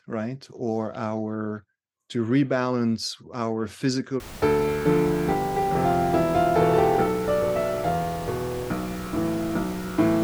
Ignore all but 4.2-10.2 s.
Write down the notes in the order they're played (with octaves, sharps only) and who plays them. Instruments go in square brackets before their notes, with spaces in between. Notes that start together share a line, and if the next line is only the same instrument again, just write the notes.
[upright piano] D2 A4
D3 F3 A4
G1 G4
G4
F2 C3
F4
E1 E4
F4
E2 B2 A4
A4
G4
G4
B1 A4
D5
B2
E5
E2 F5
B2
B1
A2 E3
B1
A2 E3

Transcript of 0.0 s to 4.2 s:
right? Or our to rebalance our physical